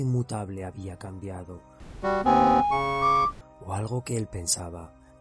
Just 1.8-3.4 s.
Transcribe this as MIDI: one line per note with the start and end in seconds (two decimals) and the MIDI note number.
2.03 2.21 55
2.03 2.21 66
2.25 2.60 39
2.25 2.60 59
2.25 2.60 60
2.25 2.74 80
2.71 3.24 49
2.71 3.24 85
3.01 3.24 86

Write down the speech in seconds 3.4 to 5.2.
o algo que él pensaba